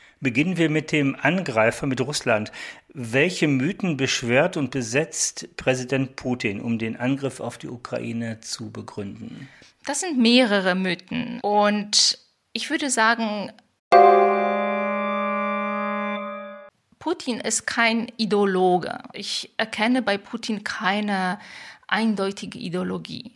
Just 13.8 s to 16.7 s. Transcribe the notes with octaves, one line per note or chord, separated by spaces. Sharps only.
G#3 F#4 G4 C5 D5 F5 D6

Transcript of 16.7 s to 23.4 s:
Putin ist kein Ideologe. Ich erkenne bei Putin keine eindeutige Ideologie.